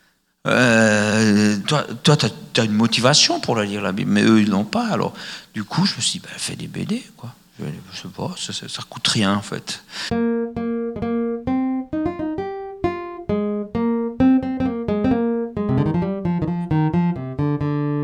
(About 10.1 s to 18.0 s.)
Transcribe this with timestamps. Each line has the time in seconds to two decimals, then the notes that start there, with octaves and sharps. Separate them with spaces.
10.11 A#3
10.57 A#3
10.96 G#3
11.02 A#3
11.47 C4
11.93 D#4
12.06 F4
12.19 D#4
12.38 G4
12.84 F4
13.29 G#3
13.75 A#3
14.20 C4
14.43 C4
14.60 C4
14.66 A#3
14.88 G#3
15.04 C4
15.11 A#3
15.57 G#3
15.69 C3
15.78 D3
15.86 D#3
15.94 F3
16.02 G3
16.25 F3
16.42 D#3
16.48 F3
16.71 D#3
16.94 F3
17.16 C3
17.39 D3
17.61 D3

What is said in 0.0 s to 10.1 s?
Euh, toi, tu as, une motivation pour la lire la Bible, mais eux, ils l'ont pas. Alors, du coup, je me suis dit, ben, fais des BD, quoi. Je sais pas, ça, ça, coûte rien, en fait.